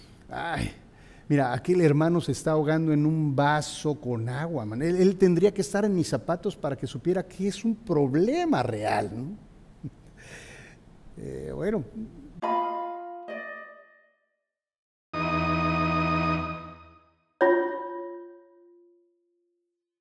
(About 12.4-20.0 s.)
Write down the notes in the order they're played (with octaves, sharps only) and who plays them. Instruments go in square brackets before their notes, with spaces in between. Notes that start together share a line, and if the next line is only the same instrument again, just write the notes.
[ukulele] F4 D#5 F5 B5
D5 D#5
[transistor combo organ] E2 D#4 D#6
[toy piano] F4 C#5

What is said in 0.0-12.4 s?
ay, mira, aquel hermano se está ahogando en un vaso con agua, Él, tendría que estar en mis zapatos para que supiera que es un problema real. Eh, bueno,